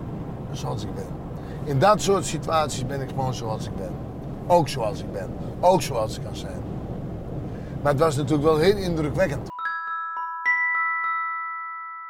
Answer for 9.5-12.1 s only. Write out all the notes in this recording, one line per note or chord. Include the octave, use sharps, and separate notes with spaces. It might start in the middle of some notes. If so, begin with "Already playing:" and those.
Already playing: B5
E6
G#6
E6
B5
B5 B6
E6
E6